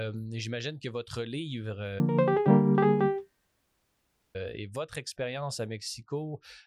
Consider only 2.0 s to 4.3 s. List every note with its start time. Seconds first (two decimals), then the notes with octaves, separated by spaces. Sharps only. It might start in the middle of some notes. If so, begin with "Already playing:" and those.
Already playing: D3 F3 A#3
2.09 A#4
2.19 C5
2.28 G4
2.37 G#4
2.46 D3 G3 A#3 G4
2.78 G4
2.82 G#4
3.01 G4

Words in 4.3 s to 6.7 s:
et votre expérience à Mexico